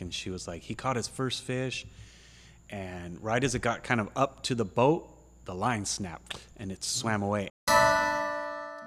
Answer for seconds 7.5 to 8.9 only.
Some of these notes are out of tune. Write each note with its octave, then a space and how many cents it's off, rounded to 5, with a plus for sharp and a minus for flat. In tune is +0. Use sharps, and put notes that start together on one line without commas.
D4 +10 E5 -20 B5 +0